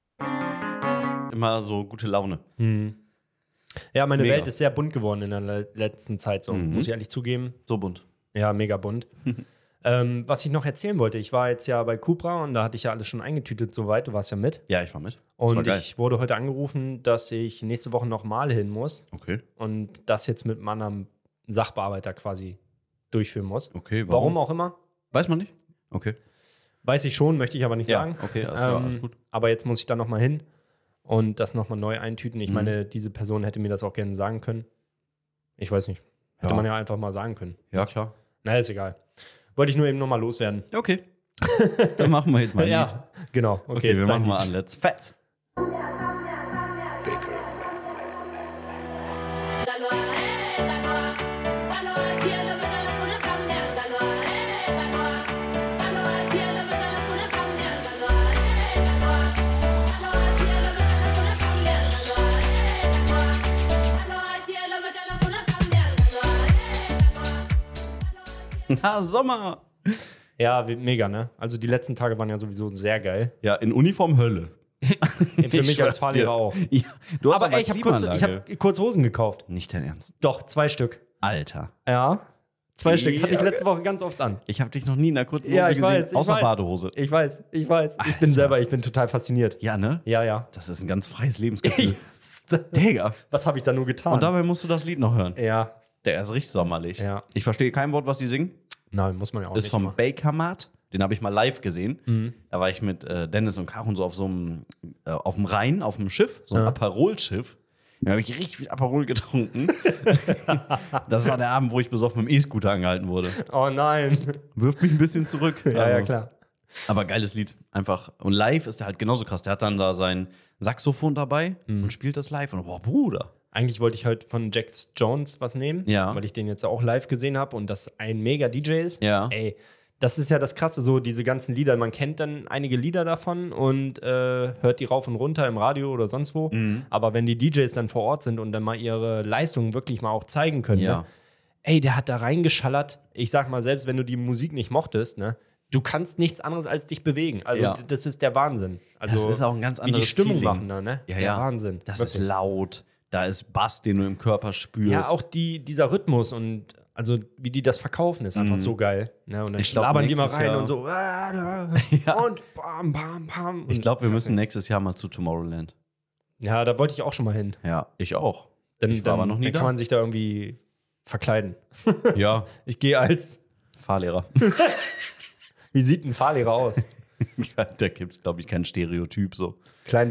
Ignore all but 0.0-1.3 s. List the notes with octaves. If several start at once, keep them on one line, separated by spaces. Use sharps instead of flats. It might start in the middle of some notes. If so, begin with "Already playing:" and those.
C#3 C4 D4
F3
G#3
C#3 B3 C#4
C#3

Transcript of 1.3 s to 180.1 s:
immer so gute Laune. Ja, meine Mega. Welt ist sehr bunt geworden in der le letzten Zeit, so muss ich ehrlich zugeben. So bunt. Ja, mega bunt. ähm, was ich noch erzählen wollte, ich war jetzt ja bei Cupra und da hatte ich ja alles schon eingetütet soweit, du warst ja mit. Ja, ich war mit. Das war Und geil. ich wurde heute angerufen, dass ich nächste Woche nochmal hin muss Okay. und das jetzt mit meinem Sachbearbeiter quasi durchführen muss. Okay, warum? Warum auch immer. Weiß man nicht? Okay. Weiß ich schon, möchte ich aber nicht Ja, sagen. okay, alles ähm, gut. aber jetzt muss ich da nochmal hin und das nochmal neu eintüten. Mhm. Ich meine, diese Person hätte mir das auch gerne sagen können. Ich weiß nicht. Hätte Ja. man ja einfach mal sagen können. Ja, klar. Na, ist egal. Wollte ich nur eben nochmal loswerden. Okay. Dann machen wir jetzt mal ein Lied. genau. Okay, Okay, jetzt wir machen mal an. Let's fetz. Na, Sommer. Ja, mega, ne? Also die letzten Tage waren ja sowieso sehr geil. Ja, in Uniform Hölle. Für mich als Fahrlehrer auch. Ja, du hast Aber ey, ich habe kurz, ich hab kurz Hosen gekauft. Nicht dein Ernst. Doch, zwei Stück. Alter. Ja. Zwei Stück. Hatte ich Ja. letzte Woche ganz oft an. Ich habe dich noch nie in einer kurzen Hose Ja, ich gesehen, weiß, ich außer weiß. Badehose. Ich weiß, ich weiß. Ich bin selber, ich bin total fasziniert. Ja, ne? Ja, ja. Das ist ein ganz freies Lebensgefühl. Digga. Was habe ich da nur getan? Und dabei musst du das Lied noch hören. ja. Der ist richtig sommerlich. Ja. Ich verstehe kein Wort, was die singen. Nein, muss man ja auch Ist nicht. vom immer. Bakermat. Den habe ich mal live gesehen. Mhm. Da war ich mit äh, Dennis und Caro so auf so einem, äh, auf dem Rhein, auf dem Schiff, so ein Ja. Aperol-Schiff. Da habe ich richtig viel Aperol getrunken. das war der Abend, wo ich besoffen mit dem E-Scooter angehalten wurde. Oh nein. Wirft mich ein bisschen zurück. ja, ja, Aber- klar. Aber geiles Lied, einfach. Und live ist der halt genauso krass. Der hat dann da sein Saxophon dabei Mhm. und spielt das live. Und boah, Bruder. Eigentlich wollte ich heute von Jax Jones was nehmen, Ja. weil ich den jetzt auch live gesehen habe und das ein mega DJ ist. Ja. Ey, das ist ja das Krasse, so diese ganzen Lieder. Man kennt dann einige Lieder davon und äh, hört die rauf und runter im Radio oder sonst wo. Mhm. Aber wenn die DJs dann vor Ort sind und dann mal ihre Leistungen wirklich mal auch zeigen können, Ja. ne? ey, der hat da reingeschallert. Ich sag mal, selbst wenn du die Musik nicht mochtest, ne? Du kannst nichts anderes als dich bewegen. Also, Ja. das ist der Wahnsinn. Also, Das ist auch ein ganz Wie die anderes Stimmung Feeling. machen da, ne? der Wahnsinn. Das Wirklich. ist laut. Da ist Bass, den du im Körper spürst. Ja, auch die, dieser Rhythmus und also wie die das verkaufen, ist einfach so geil. Ne? Und dann. Ich glaub, labern die mal rein Jahr- und so ah, da, und bam, bam, bam. Ich glaube, wir müssen nächstes Jahr mal zu Tomorrowland. Ja, da wollte ich auch schon mal hin. Ja, ich auch. Dann, Ich war dann, aber noch nie dann da. kann man sich da irgendwie verkleiden. Ja, Ich gehe als, Fahrlehrer. wie sieht ein Fahrlehrer aus? ja, da gibt es, glaube ich, kein Stereotyp so. Klein,